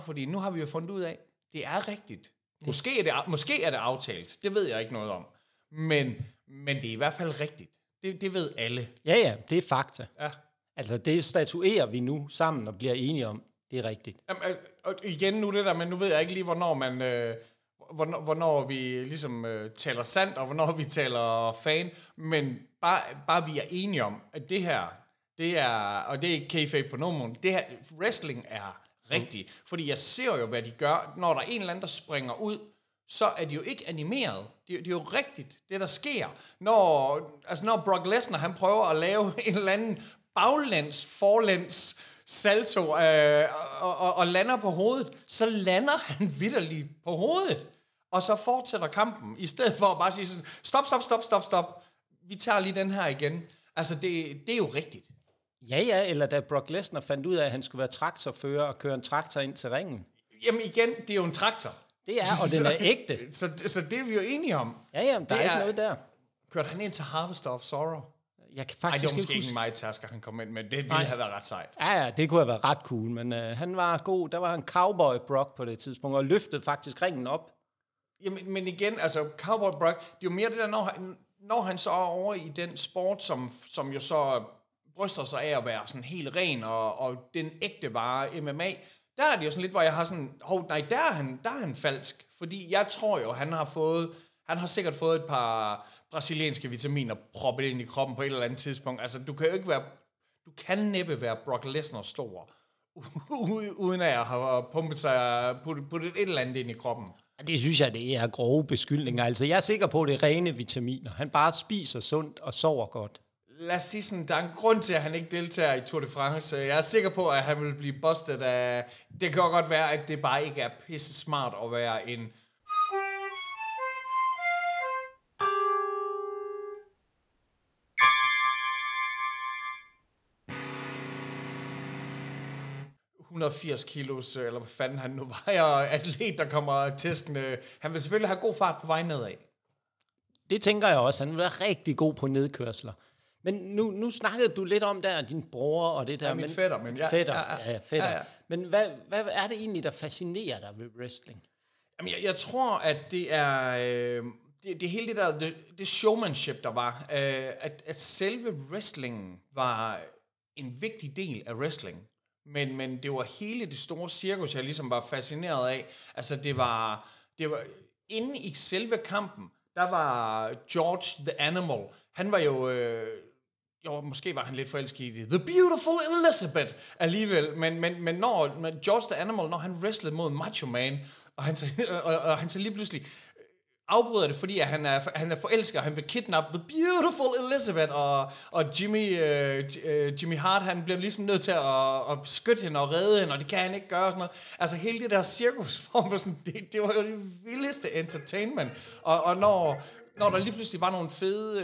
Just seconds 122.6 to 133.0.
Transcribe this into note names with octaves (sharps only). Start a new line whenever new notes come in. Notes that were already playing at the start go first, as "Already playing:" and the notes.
D#6
G4
C#6
A5
C5
C6
F5
C5
G4 G#4 D6
C6 D6 G#6 A6 C7 C#7
C#3 B3